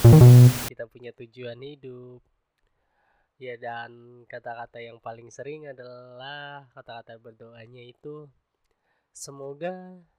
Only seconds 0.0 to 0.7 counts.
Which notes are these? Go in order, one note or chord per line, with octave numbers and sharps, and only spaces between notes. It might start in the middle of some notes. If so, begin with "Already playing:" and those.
A#2
D#3
B2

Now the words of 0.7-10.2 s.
kita punya tujuan hidup. Ya dan kata-kata yang paling sering adalah kata-kata berdoanya itu Semoga